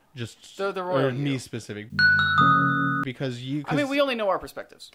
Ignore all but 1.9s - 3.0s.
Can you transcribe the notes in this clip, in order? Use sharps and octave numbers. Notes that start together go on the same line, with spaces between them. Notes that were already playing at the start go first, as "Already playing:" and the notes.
Already playing: F#2 D3 G3 A#3
F#6
E6
C#3 F3 A#3 C#4 D#6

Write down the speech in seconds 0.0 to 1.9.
just The- the royal or me specific?